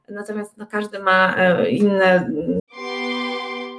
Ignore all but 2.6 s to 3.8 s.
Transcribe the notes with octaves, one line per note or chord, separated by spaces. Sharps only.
B3 G4 C6 D6